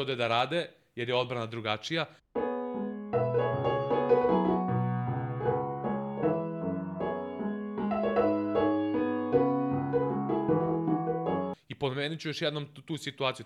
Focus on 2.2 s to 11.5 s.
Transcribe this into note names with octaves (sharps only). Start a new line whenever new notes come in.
B3 G#4 C#5
G#3
B2 B4 E5
B4
G#4 C#5
C#2
G#4 C#5
B3 G#4 C#5
F#4 B4
B4
F#3 E4 G#4
E4
F#4
B2
C#2
G#4
C#2 F#4 B4
G#3 G#4 C#5
C#5
E3 B4 E5
F#2
B3 G#4 C#5
G#3
G#3
E5
C#5
G#2 B4 E5
G#2 G#4 C#5
B3
C#3 F#4 B4
C#2
B4
G#4
G#3 F#4
E4 G#4
E3 F#4 B4
F#4
E4 G#4
E3 F#4
F#4 B4
F#2 G#4 C#5